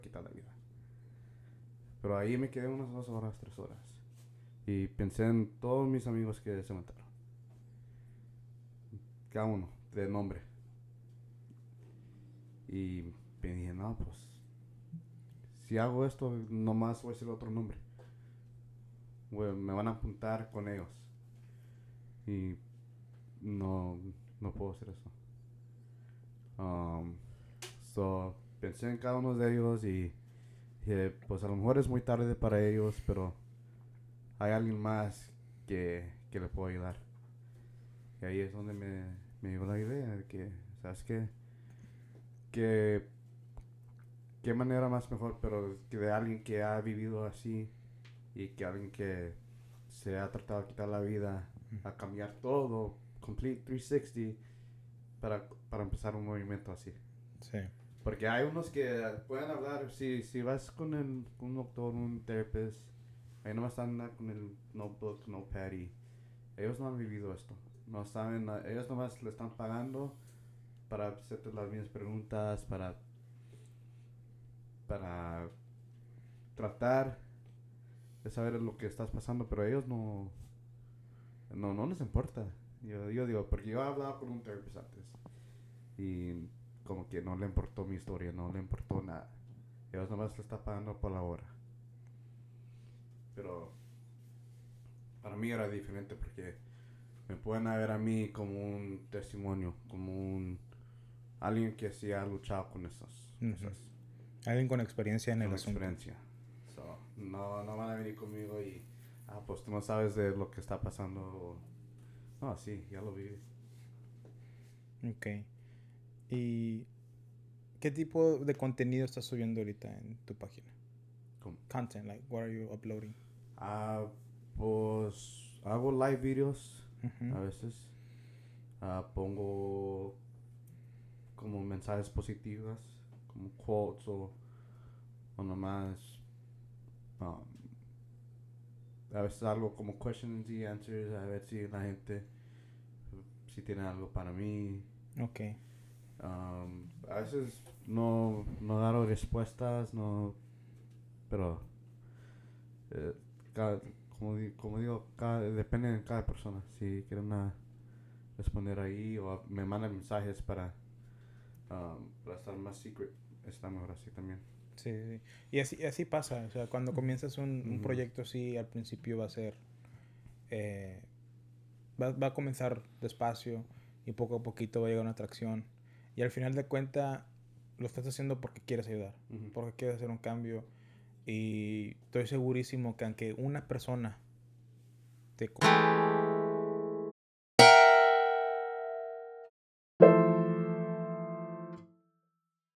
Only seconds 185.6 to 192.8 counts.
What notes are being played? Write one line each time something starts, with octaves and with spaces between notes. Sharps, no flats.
E3 G#3 A3 G4
A#4 E5 F#5 G5
E3 F3 A3 A4 C5 E5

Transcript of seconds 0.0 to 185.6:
quitar la vida. Pero ahí me quedé unas dos horas, tres horas. Y pensé en todos mis amigos que se mataron. Cada uno, de nombre. Y me dije, no, pues. Si hago esto, nomás voy a decir otro nombre. Güey, me van a apuntar con ellos. Y no, no puedo hacer eso. Um, so, pensé en cada uno de ellos y dije, pues a lo mejor es muy tarde para ellos, pero hay alguien más que, que le puedo ayudar. Y ahí es donde me, me llegó la idea de que, ¿sabes qué? Que, qué manera más mejor, pero que de alguien que ha vivido así y que alguien que se ha tratado de quitar la vida, a cambiar todo, complete 360, para, para empezar un movimiento así. Sí. Porque hay unos que pueden hablar, si, si vas con el, un doctor, un therapist, ahí nomás están con el notebook, notepad y ellos no han vivido esto. No saben, ellos nomás le están pagando para hacerte las mismas preguntas, para, para tratar de saber lo que estás pasando, pero ellos no, no, no les importa. Yo, digo, porque yo he hablado con un therapist antes y como que no le importó mi historia, no le importó nada. Ellos nomás le está pagando por la hora. Pero para mí era diferente porque me pueden ver a mí como un testimonio, como un alguien que sí ha luchado con esas Ujú. cosas. Alguien con experiencia en el con asunto. experiencia. So, no, no van a venir conmigo y, ah, pues tú no sabes de lo que está pasando. No, sí, ya lo viví. Ok. ¿Y qué tipo de contenido estás subiendo ahorita en tu página? ¿Cómo? Content, like, what are you uploading? Ah, pues hago live videos Ujú. a veces. Ah, pongo como mensajes positivos, como quotes o, o nomás. um, a veces algo como questions y answers, a ver si la gente si tiene algo para mí. Ok. Um, a veces no, no dar respuestas, no. Pero. eh, cada- como digo, cada- depende de cada persona. Si quieren ah, responder ahí o me mandan mensajes para, um, para estar más secret, está mejor así también. Sí, sí. Y así, así pasa. O sea, cuando comienzas un, un proyecto así, al principio va a ser. eh, va, va a comenzar despacio y poco a poquito va a llegar una atracción. Y al final de cuentas, lo estás haciendo porque quieres ayudar, porque quieres hacer un cambio. Y estoy segurísimo que aunque una persona te,